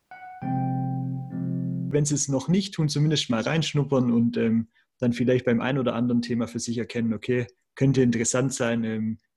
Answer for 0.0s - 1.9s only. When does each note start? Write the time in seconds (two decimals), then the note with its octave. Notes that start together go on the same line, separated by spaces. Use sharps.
0.11 F#5
0.42 C3 F3 G#3 C4 G5
1.31 C3 F3 G#3 C4